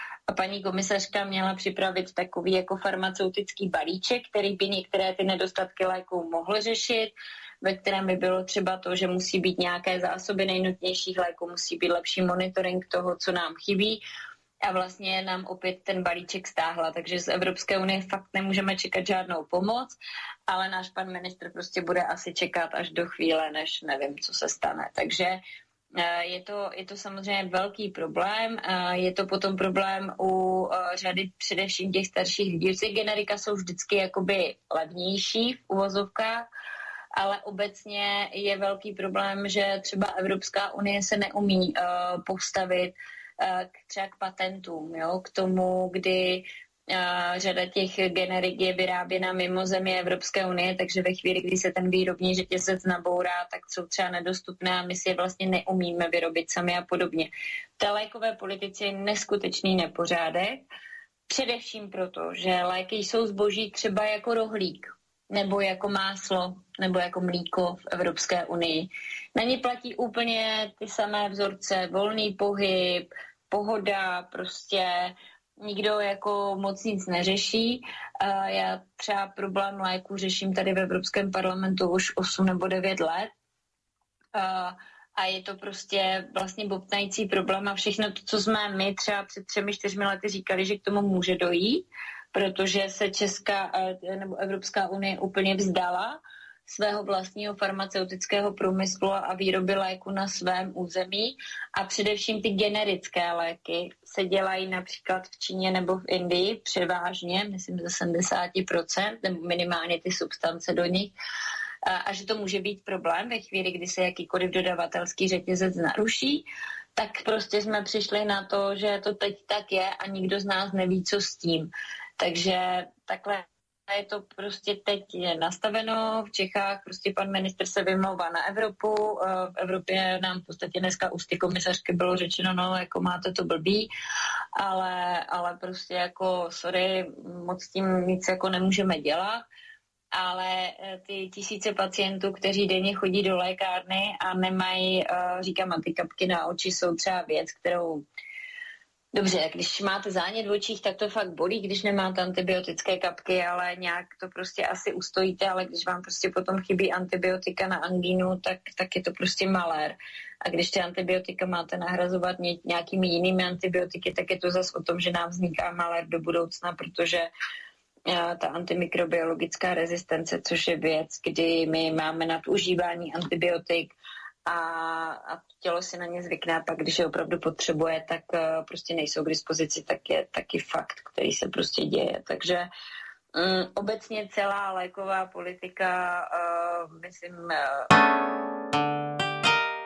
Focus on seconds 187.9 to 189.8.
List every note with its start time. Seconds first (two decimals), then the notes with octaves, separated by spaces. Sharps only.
187.91 A3 B3 C#4 D4 G#4
188.73 D3
189.19 G4
189.43 A#4 D#5 F5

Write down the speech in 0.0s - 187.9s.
A paní komisařka měla připravit takový jako farmaceutický balíček, který by některé ty nedostatky léků mohl řešit, ve kterém by bylo třeba to, že musí být nějaké zásoby nejnutnějších léků, musí být lepší monitoring toho, co nám chybí, a vlastně nám opět ten balíček stáhla, takže z Evropské unie fakt nemůžeme čekat žádnou pomoc, ale náš pan ministr prostě bude asi čekat až do chvíle, než nevím, co se stane. Takže eh, je to, je to samozřejmě velký problém. Eh, je to potom problém u eh, řady především těch starších lidí. Generika jsou vždycky jakoby levnější v uvozovkách, ale obecně je velký problém, že třeba Evropská unie se neumí uh, postavit k, třeba k patentům, jo, k tomu, kdy Uh, řada těch generik je vyráběna mimo země Evropské unie, takže ve chvíli, kdy se ten výrobní řetězec nabourá, tak jsou třeba nedostupné a my si je vlastně neumíme vyrobit sami a podobně. Té lékové politice je neskutečný nepořádek, především proto, že léky jsou zboží třeba jako rohlík, nebo jako máslo, nebo jako mlíko v Evropské unii. Na ně platí úplně ty samé vzorce, volný pohyb, pohoda, prostě nikdo jako moc nic neřeší. Já třeba problém léku řeším tady v Evropském parlamentu už 8 nebo 9 let. A je to prostě vlastně bobtnající problém a všechno to, co jsme my třeba před třemi, čtyřmi lety říkali, že k tomu může dojít, protože se Česká nebo Evropská unie úplně vzdala svého vlastního farmaceutického průmyslu a výroby léku na svém území a především ty generické léky se dělají například v Číně nebo v Indii převážně, myslím ze 70% nebo minimálně ty substance do nich a, a že to může být problém ve chvíli, kdy se jakýkoliv dodavatelský řetězec naruší, tak prostě jsme přišli na to, že to teď tak je a nikdo z nás neví, co s tím. Takže takhle je to prostě teď je nastaveno v Čechách, prostě pan minister se vymlouvá na Evropu, eh, v Evropě nám v podstatě dneska už ty komisařky bylo řečeno, no jako máte to blbý, ale, ale prostě jako sorry, moc tím nic jako nemůžeme dělat, ale eh, ty tisíce pacientů, kteří denně chodí do lékárny a nemají, eh, říkám, ty kapky na oči jsou třeba věc, kterou Dobře, když máte zánět v očích, tak to fakt bolí, když nemáte antibiotické kapky, ale nějak to prostě asi ustojíte, ale když vám prostě potom chybí antibiotika na angínu, tak, tak je to prostě malér. A když ty antibiotika máte nahrazovat nějakými jinými antibiotiky, tak je to zase o tom, že nám vzniká malér do budoucna, protože ta antimikrobiologická rezistence, což je věc, kdy my máme nadužívání antibiotik a, a tělo si na ně zvykne a pak, když je opravdu potřebuje, tak uh, prostě nejsou k dispozici, tak je taky fakt, který se prostě děje. Takže um, obecně celá léková politika, uh, myslím, uh,